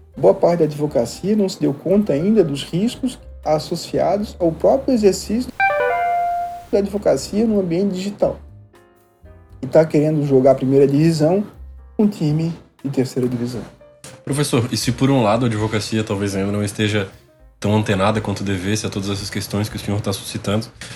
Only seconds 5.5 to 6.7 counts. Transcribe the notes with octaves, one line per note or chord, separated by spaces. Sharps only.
G5
D5
B4
F5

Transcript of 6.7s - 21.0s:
da advocacia no ambiente digital. E está querendo jogar a primeira divisão um time de terceira divisão. Professor, e se por um lado a advocacia talvez ainda não esteja tão antenada quanto devesse a todas essas questões que o senhor está suscitando.